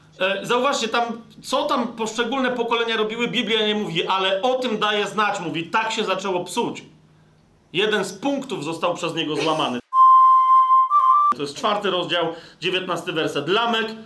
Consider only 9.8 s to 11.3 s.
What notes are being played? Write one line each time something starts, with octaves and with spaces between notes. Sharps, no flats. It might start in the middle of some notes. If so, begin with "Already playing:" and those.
C6
D6
C6
D6